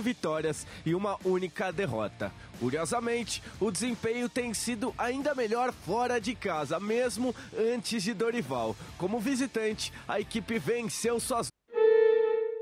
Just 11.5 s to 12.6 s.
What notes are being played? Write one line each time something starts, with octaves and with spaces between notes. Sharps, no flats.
A4 A#4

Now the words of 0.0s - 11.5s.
vitórias e uma única derrota. Curiosamente, o desempenho tem sido ainda melhor fora de casa, mesmo antes de Dorival. Como visitante, a equipe venceu suas